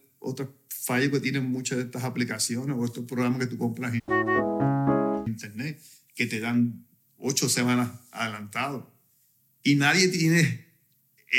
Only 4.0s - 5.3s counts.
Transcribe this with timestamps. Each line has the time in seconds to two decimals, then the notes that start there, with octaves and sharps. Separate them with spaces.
4.08 A2 F#4
4.25 F#4
4.35 G#3 B3 E4 G#4
4.60 C#3
4.87 G#3 C#4 E4 G#4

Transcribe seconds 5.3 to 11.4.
internet, que te dan ocho semanas adelantado. Y nadie tiene